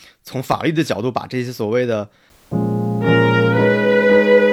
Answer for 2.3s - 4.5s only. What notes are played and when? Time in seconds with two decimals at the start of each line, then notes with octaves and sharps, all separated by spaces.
2.51 A#2 F3 G#3 C#4
3.04 A#2 F3 G#3 C#4 A#4
3.57 G#3 D#4 G#4 B4 C#5
4.09 G#3 D#4 G#4 C#5